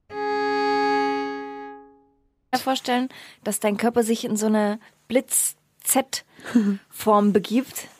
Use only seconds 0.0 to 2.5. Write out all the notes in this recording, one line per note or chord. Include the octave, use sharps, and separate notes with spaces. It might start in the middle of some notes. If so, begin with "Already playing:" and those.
C#4 G#4